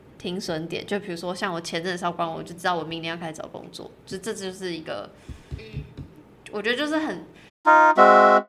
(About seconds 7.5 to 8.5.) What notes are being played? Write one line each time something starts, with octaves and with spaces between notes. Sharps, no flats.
D#4 F4
G#3 C4 F#4 E5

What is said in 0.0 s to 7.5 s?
停损点，就比如说像我前阵烧光，我就知道我明年要开始找工作，就这就是一个，我觉得就是很